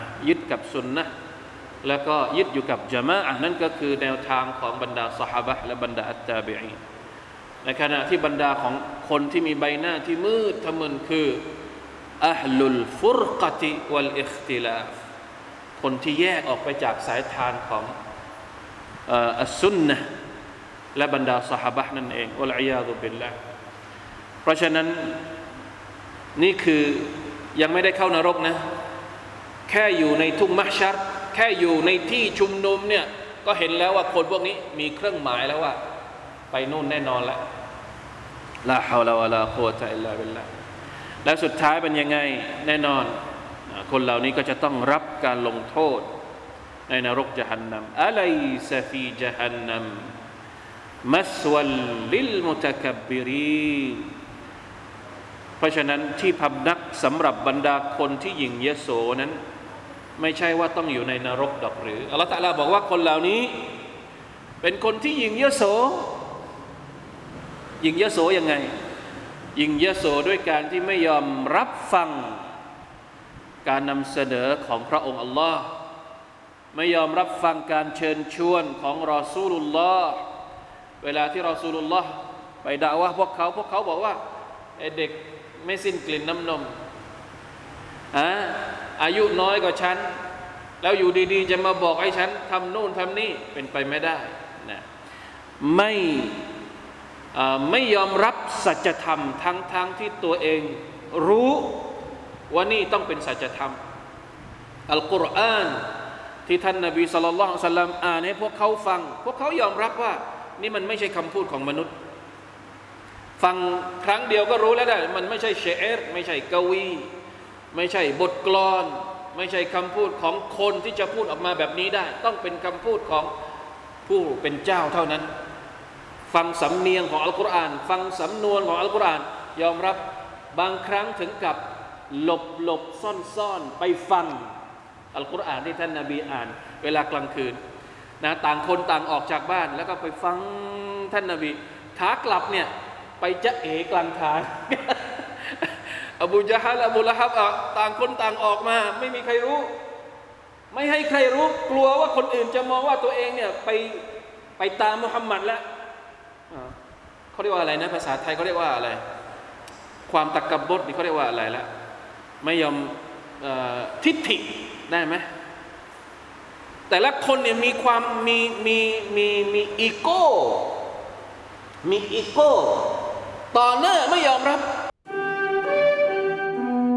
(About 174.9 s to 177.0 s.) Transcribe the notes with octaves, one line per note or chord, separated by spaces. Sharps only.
G4
D5
G4
B3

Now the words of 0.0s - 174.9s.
ยึดกับสุนนะแล้วก็ยึดอยู่กับจามะนั่นก็คือแนวทางของบรรดาสหบะและบรรดาอัตตาบีอีในขณะที่บรรดาของคนที่มีใบหน้าที่มืดทะมึนคืออัลลุลฟุรกติวัลอิคติลาฟคนที่แยกออกไปจากสายทานของอัสซุนนะและบรรดาสหบะนั่นเองอัลอยาตุบิลละเพราะฉะนั้นนี่คือยังไม่ได้เข้านรกนะแค่อยู่ในทุ่งมัชชัดแค่อยู่ในที่ชุมนุมเนี่ยก็เห็นแล้วว่าคนพวกนี้มีเครื่องหมายแล้วว่าไปนู่นแน่นอนแล้วลาฮาวลาวะลาโควตะอิลลาบิลละและสุดท้ายเป็นยังไงแน่นอนคนเหล่านี้ก็จะต้องรับการลงโทษในนรกจหันนัมอะลัยซฟีจหันนัมมัสวัลลิลมุตะกับบิรีเพราะฉะนั้นที่พำนักสำหรับบรรดาคนที่ยิงยโสนั้นไม่ใช่ว่าต้องอยู่ในนรกดอกหรืออัลลอฮฺตะลาบอกว่าคนเหล่านี้เป็นคนที่ยิงยโสยิงยโสยังไงยิงยโสด้วยการที่ไม่ยอมรับฟังการนำเสนอของพระองค์อัลลอฮ์ไม่ยอมรับฟังการเชิญชวนของรอซูลุลลอฮ์เวลาที่รอซูลุลลอฮ์ไปด่าว่าพวกเขาพวกเขาบอกว่าเด็กไม่สิ้นกลิ่นน้ำนมอะอายุน้อยกว่าฉันแล้วอยู่ดีๆ จะมาบอกให้ฉันทำนู่นทำนี่เป็นไปไม่ได้นะไม่ไม่ยอมรับสัจธรรมทั้งๆทที่ตัวเองรู้ว่านี่ต้องเป็นสัจธรรมอัลกุรอานที่ท่านนาบีสุลต่านอ่านให้พวกเขาฟัง พวกเขายอมรับว่านี่มันไม่ใช่คำพูดของมนุษย์ฟังครั้งเดียวก็รู้แล้วได้มันไม่ใช่เชรไม่ใช่กวีไม่ใช่บทกลอนไม่ใช่คำพูดของคนที่จะพูดออกมาแบบนี้ได้ ต้องเป็นคำพูดของผู้เป็นเจ้าเท่านั้นฟังสำเนียงของอัลกุรอาน ฟังสำนวนของอัลกุรอานยอมรับบางครั้งถึงกับหลบหลบซ่อนซ่อนไปฟังอัลกุรอานที่ท่านนาบีอ่านเวลากลางคืนนะต่างคนต่างออกจากบ้านแล้วก็ไปฟังท่านนาบีขากลับเนี่ยไปจะเอกลางทางอบูจาฮัลอบูละฮับต่างคนต่างออกมา ไม่มีใครรู้ไม่ให้ใครรู้กลัวว่าคนอื่นจะมองว่าตัวเองเนี่ยไปไปตามมุฮัมมัดแล้วเขาเรียกว่าอะไรนะภาษาไทยเขาเรียกว่าอะไรความตะกบดนี่เขาเรียกว่าอะไรละไม่ยอมทิฏฐิได้ไหมแต่ละคนเนี่ยมีความมีมีมีมีอีโก้มีอีโก้ต่อเนื่อไม่ยอมรับ